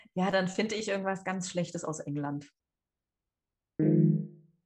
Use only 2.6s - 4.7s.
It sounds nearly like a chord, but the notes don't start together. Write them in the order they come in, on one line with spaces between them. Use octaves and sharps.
D#3 G#3 F3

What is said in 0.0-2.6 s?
ja, dann finde ich irgendwas ganz Schlechtes aus England.